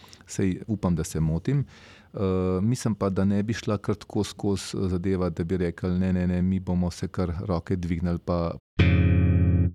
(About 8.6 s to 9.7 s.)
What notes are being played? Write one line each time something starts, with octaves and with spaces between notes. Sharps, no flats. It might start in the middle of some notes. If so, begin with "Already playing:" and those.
F2 G#2 C#3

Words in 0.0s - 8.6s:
Sej upam, da se motim. Uh, mislim pa, da ne bi šla kar tako skozi zadeva, da bi rekli, ne, ne, ne, mi bomo se kar roke dvignili, pa,